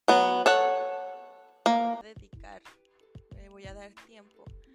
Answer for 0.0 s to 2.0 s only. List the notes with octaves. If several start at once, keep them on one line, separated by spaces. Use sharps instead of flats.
F#3 B3
A4 C#5 F#5
A#3